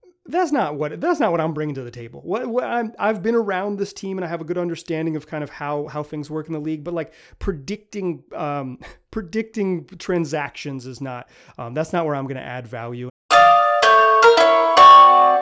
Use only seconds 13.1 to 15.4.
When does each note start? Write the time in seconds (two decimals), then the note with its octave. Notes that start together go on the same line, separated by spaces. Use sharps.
13.31 D5 F5 D#6
13.82 A3 C#5 G6
14.22 A#4 F6
14.37 E4 C#5
14.77 C4 F#4 D5 C#6